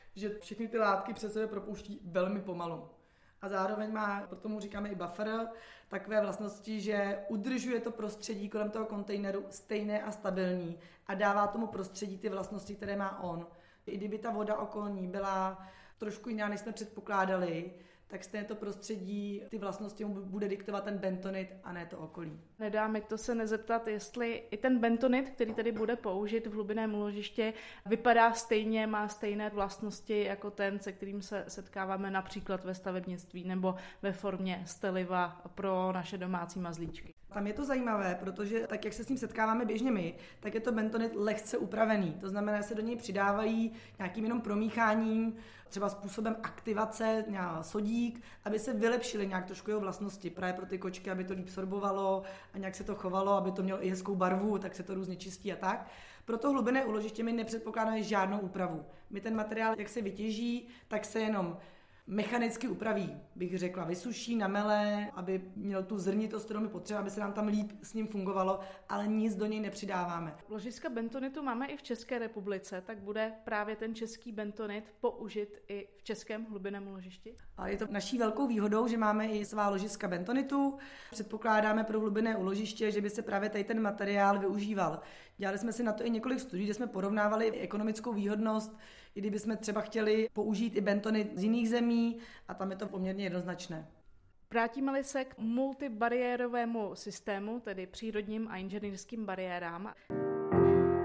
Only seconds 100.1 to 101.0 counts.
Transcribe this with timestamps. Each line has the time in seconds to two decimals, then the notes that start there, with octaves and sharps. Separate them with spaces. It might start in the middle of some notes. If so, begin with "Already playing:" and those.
Already playing: C3 D#3 G3 A#3
100.52 F2 C3 F3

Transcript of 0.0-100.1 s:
že všechny ty látky přes sebe propouští velmi pomalu. A zároveň má, proto mu říkáme i buffer, takové vlastnosti, že udržuje to prostředí kolem toho kontejneru stejné a stabilní a dává tomu prostředí ty vlastnosti, které má on. I kdyby ta voda okolní byla trošku jiná, než jsme předpokládali, tak stejně to prostředí, ty vlastnosti mu bude diktovat ten bentonit a ne to okolí. Nedá mi to se nezeptat, jestli i ten bentonit, který tady bude použit v hlubinném úložiště, vypadá stejně, má stejné vlastnosti jako ten, se kterým se setkáváme například ve stavebnictví nebo ve formě steliva pro naše domácí mazlíčky. Tam je to zajímavé, protože tak, jak se s ním setkáváme běžně my, tak je to bentonit lehce upravený. To znamená, že se do něj přidávají nějakým jenom promícháním, třeba způsobem aktivace, sodík, aby se vylepšily nějak trošku jeho vlastnosti. Právě pro ty kočky, aby to líp sorbovalo a nějak se to chovalo, aby to mělo i hezkou barvu, tak se to různě čistí a tak. Pro to hlubinné uložiště my nepředpokládáme žádnou úpravu. My ten materiál, jak se vytěží, tak se jenom mechanicky upraví, bych řekla, vysuší, namele, aby měl tu zrnitost, kterou mi potřeba, aby se nám tam líp s ním fungovalo, ale nic do něj nepřidáváme. Ložiska bentonitu máme i v České republice, tak bude právě ten český bentonit použit i v českém hlubinném ložišti? A je to naší velkou výhodou, že máme i svá ložiska bentonitu. Předpokládáme pro hlubinné uložiště, že by se právě tady ten materiál využíval. Dělali jsme si na to i několik studií, kde jsme porovnávali ekonomickou výhodnost, i kdybychom třeba chtěli použít i bentonit z jiných zemí, zemí a tam je to poměrně jednoznačné. Vrátíme-li se k multibariérovému systému, tedy přírodním a inženýrským bariérám,